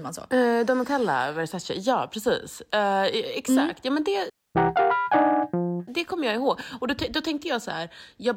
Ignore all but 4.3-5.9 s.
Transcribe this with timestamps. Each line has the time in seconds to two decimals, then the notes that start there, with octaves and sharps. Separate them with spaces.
4.55 C2 E3 G4 F#5 A#5
4.76 G4 A#4 F5 F#5
4.90 B5 F6
5.11 D4 D#4 D5 F#5 G#5
5.53 F3